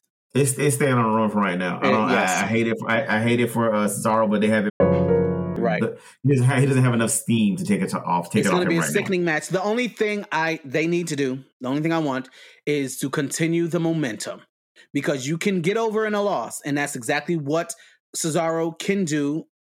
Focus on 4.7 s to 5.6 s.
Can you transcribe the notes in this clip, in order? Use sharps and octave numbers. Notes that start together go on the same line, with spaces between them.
F#2 C#3 F3 B4 C#5
A#4